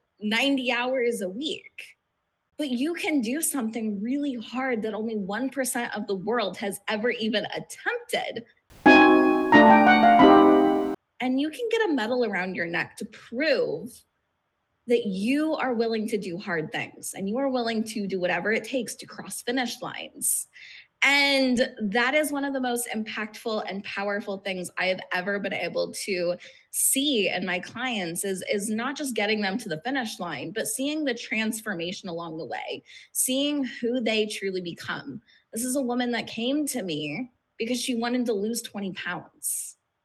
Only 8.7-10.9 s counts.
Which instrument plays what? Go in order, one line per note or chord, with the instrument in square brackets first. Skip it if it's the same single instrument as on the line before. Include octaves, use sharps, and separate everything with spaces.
[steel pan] C4 D#4 F#4 G#5
A3 D4 F4 A#5
G5
F#5
F5
C4 D#4 G4 B5